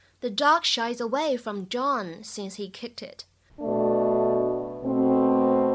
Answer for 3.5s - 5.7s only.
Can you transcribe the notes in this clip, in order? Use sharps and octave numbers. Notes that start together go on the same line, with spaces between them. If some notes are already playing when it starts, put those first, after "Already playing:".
B2 A3 D4
B2 A3 C4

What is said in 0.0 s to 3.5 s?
The dog shies away from John since he kicked it.